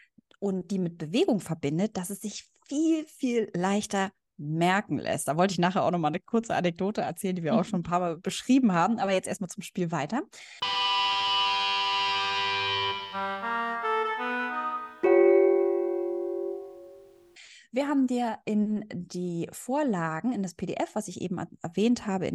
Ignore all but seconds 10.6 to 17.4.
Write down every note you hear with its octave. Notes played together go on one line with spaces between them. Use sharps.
G4 B4
G3
A#3
A4
A4
B3
D#4
F4 G4 C#5 F#5